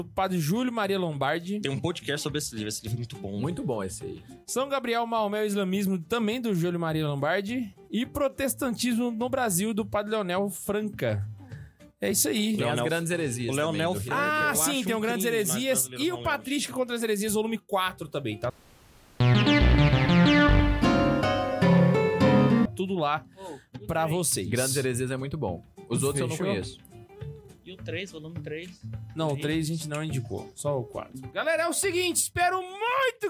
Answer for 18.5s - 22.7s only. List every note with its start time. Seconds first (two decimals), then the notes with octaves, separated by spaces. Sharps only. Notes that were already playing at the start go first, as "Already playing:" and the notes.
19.20 B2
19.35 G#3
19.46 D4
19.61 B1
19.78 D3
19.93 C3
20.09 F3
20.26 D4
20.49 G1
20.82 D2 C#3 C4 D#4 F4 C#5
21.23 C5 C#5 D#5 F#5
21.62 C#3 F3 F4 G4 B4 C#5
21.94 A4
22.20 C#3 G#3 B3 D4 C5
22.50 A#3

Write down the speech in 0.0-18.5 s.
Padre Júlio Maria Lombardi. Tem um podcast sobre esse livro. Esse livro é muito bom. Muito bom esse aí. São Gabriel, Maomé e o Islamismo também do Júlio Maria Lombardi. E Protestantismo no Brasil do Padre Leonel Franca. É isso aí. Tem as grandes heresias. o Leonel também. Ah, eu sim, tem o um Grandes Heresias e o lembra. Patrística contra as Heresias, volume 4 também. Tá